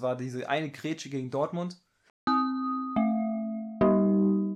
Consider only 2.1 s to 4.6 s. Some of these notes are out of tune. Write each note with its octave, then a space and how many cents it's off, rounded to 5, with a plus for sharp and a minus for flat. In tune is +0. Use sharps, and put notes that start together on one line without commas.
C4 +0 D#6 +0
A3 +0 E5 +15
G3 +0 D#4 +5 G4 -25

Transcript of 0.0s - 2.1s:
zwar diese eine Grätsche gegen Dortmund